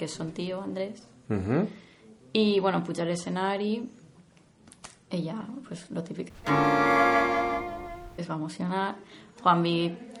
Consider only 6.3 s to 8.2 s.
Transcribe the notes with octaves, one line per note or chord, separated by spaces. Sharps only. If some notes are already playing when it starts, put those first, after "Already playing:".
G#2 D3 A#3 C#4 F4 F#4 D6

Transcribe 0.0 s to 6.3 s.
que és son tio Andrés Uh -huh. i bueno, puja a l'escenari ella, pues lo típic